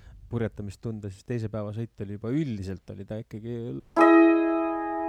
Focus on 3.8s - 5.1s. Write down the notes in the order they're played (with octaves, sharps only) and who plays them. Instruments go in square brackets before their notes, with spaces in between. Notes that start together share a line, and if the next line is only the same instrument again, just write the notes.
[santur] E4 G#4 D#5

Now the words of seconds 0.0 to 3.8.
purjetamist tunda, siis teise päeva sõit oli juba üldiselt oli ta ikkagi